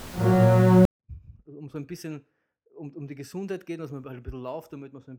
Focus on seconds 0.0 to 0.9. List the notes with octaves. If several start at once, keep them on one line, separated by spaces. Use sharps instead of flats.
A#2 F#3